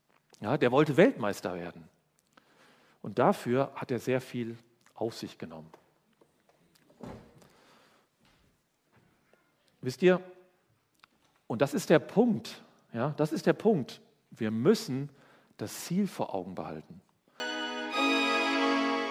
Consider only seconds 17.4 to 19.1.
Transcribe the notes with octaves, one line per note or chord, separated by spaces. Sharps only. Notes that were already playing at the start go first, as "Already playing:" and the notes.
Already playing: B3 D#4 G#4 F#6
A#3 C#4 E4 G#4 D#6
C#6